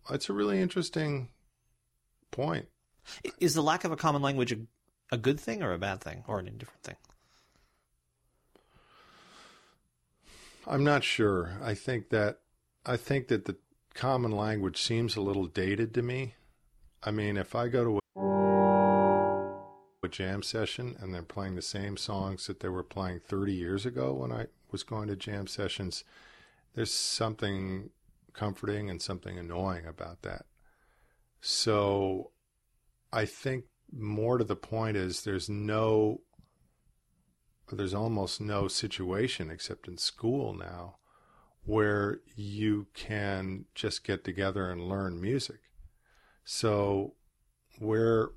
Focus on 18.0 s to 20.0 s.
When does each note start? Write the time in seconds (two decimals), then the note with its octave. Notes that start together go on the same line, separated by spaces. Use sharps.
18.18 G2 A#2 D#3 G3 A#4 G#5